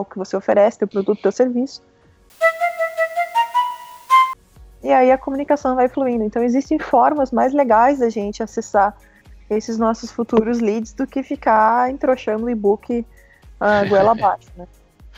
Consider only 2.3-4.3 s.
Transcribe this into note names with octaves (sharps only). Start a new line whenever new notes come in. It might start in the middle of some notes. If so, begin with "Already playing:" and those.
E5
F5
E5
E5
F5
A#5
B5
C6